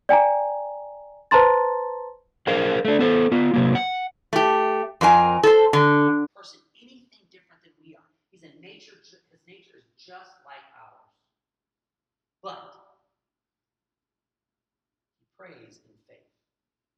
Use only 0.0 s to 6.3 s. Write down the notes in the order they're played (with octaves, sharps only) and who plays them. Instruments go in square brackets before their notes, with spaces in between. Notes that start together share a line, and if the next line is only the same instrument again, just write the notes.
[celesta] D5 G5 G#5 A#5
B4 C5 A5 A#5 C6 A6
[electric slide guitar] G#4 A#4 C5 F5
A3 D4
B3 A4 C5
B3 F4
C3 F#3 A#3
F#5
[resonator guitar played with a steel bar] A3 G4
F2 C4 A#4 G#5
A4 C5
D3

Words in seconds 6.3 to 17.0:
person anything different than we are. He's a nature, his nature is just like ours. But he prays in faith.